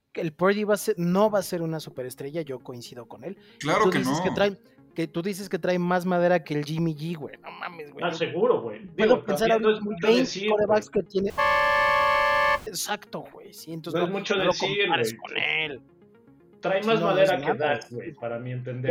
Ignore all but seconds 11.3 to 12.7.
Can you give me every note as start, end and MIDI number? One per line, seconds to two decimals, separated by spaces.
11.38 12.55 73
11.38 12.55 74
11.38 12.55 81
11.38 12.55 84
11.38 12.55 85